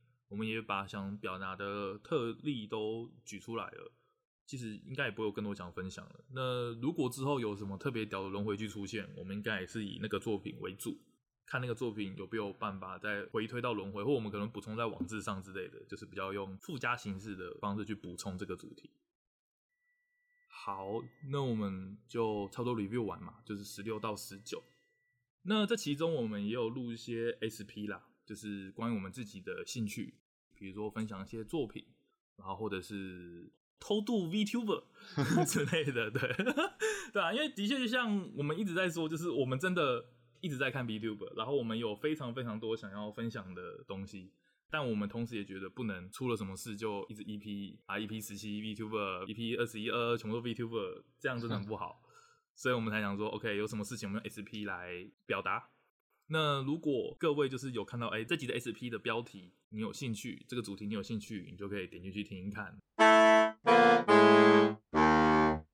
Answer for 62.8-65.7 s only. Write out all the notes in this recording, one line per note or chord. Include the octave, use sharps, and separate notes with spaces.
A3 E4
D3 F3 A#3 B3
A2 G#3
D#2